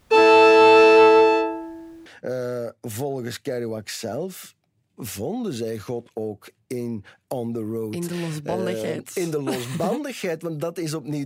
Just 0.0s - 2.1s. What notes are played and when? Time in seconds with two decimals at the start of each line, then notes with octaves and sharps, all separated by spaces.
0.12 E4 A4 A5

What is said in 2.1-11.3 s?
uh, volgens Kerouac zelf vonden zij God ook in On the Road. In de losbandigheid. Uh, in de losbandigheid, want dat is opnieuw